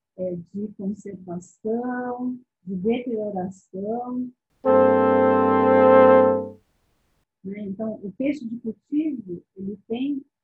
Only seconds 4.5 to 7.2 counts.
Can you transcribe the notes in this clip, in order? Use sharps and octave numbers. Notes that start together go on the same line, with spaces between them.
G2 A#3 C4 A4 C5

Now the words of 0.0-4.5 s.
é, de conservação, de deterioração.